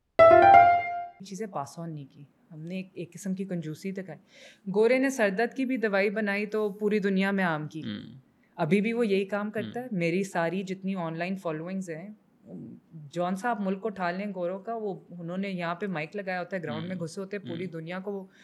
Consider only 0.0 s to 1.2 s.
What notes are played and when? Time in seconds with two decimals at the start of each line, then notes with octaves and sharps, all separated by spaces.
0.19 E5
0.31 F4
0.42 G5
0.54 F5